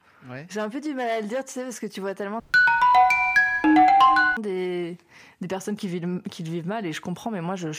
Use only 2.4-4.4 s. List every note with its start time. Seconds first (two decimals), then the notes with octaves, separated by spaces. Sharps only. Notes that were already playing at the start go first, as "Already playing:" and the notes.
2.54 F#6
2.67 A#5
2.82 B5
2.95 F#5
3.10 D7
3.36 G#6
3.64 D#4
3.76 F#5
3.88 G5
4.01 C6
4.16 F#6